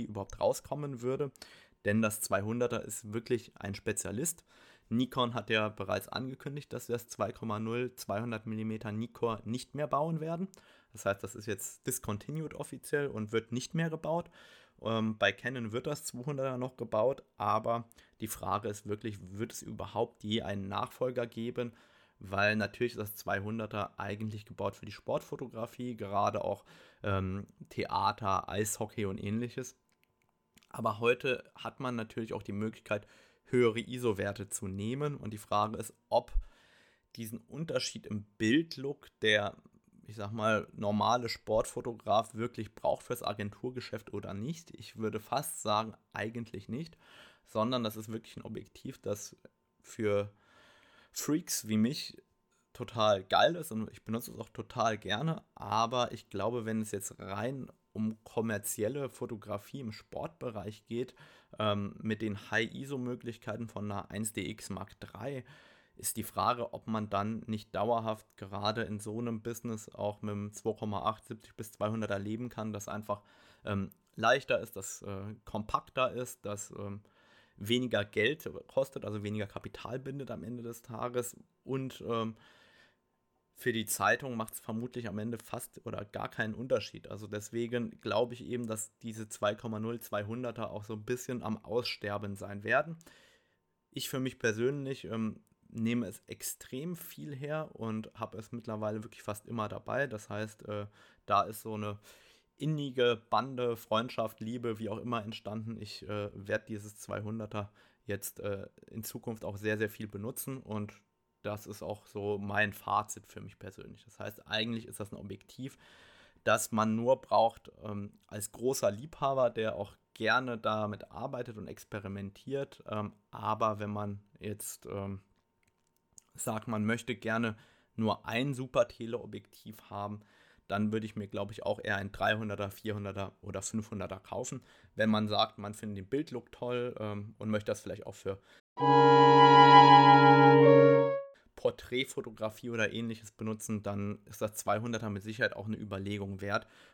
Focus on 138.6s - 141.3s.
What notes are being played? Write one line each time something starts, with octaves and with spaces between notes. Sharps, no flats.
C#3 D4 A#4 G#5 B5
C#5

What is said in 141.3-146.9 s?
Porträtfotografie oder ähnliches benutzen, dann ist das 200er mit Sicherheit auch eine Überlegung wert